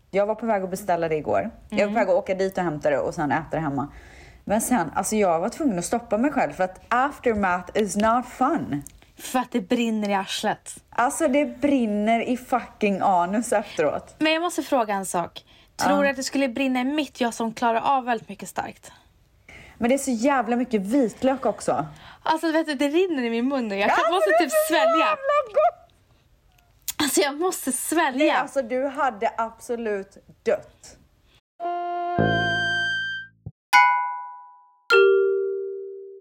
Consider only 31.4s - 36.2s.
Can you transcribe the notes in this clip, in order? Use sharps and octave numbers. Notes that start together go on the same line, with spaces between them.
F4
A1 G6
G#5 B5 F#6 C7 C#7
G4 A#4 F6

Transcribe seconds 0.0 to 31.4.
Jag var på väg att beställa det igår. Jag var på väg att åka dit och hämta det och sen äta det hemma. Men sen, alltså jag var tvungen att stoppa mig själv för att aftermath is not fun. För att det brinner i arslet. Alltså det brinner i fucking anus efteråt. Men jag måste fråga en sak. Tror du att det skulle brinna i mitt, jag som klarar av väldigt mycket starkt? Men det är så jävla mycket vitlök också. Alltså vet du, det rinner i min mun och jag Ja, måste typ svälja. Alltså jag måste Nej, svälja. alltså du hade absolut dött.